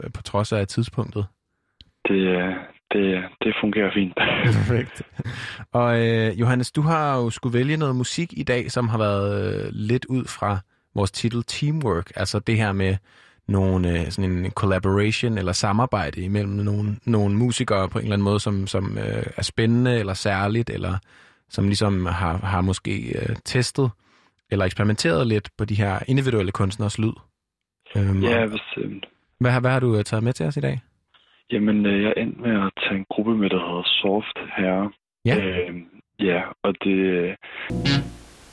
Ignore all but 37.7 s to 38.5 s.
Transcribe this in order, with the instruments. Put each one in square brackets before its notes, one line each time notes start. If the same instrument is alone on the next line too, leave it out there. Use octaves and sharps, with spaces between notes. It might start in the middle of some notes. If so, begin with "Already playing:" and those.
Already playing: [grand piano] A#1 A#2 F#3 B3 E4
[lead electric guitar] C#3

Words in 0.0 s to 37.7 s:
på trods af tidspunktet. Det, øh, det, det fungerer fint. Perfekt. Og øh, Johannes, du har jo skulle vælge noget musik i dag, som har været øh, lidt ud fra vores titel Teamwork. Altså det her med nogle, øh, sådan en collaboration eller samarbejde imellem nogle, nogle musikere på en eller anden måde, som, som øh, er spændende eller særligt, eller som ligesom har, har måske øh, testet eller eksperimenteret lidt på de her individuelle kunstners lyd. Øhm, ja, bestemt. hvad, har- hvad har du øh, taget med til os i dag? Jamen, øh, jeg endte med at tage en gruppe med, der hedder Soft Herre. Ja. Øh, ja, og det,